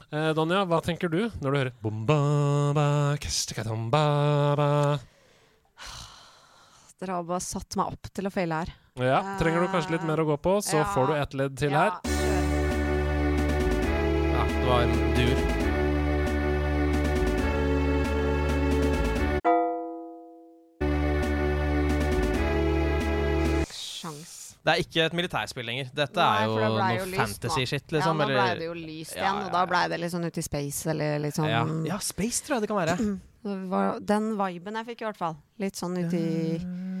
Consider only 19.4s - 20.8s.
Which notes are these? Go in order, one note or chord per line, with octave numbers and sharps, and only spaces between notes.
E4 B4 F5 G#5 B5 D#6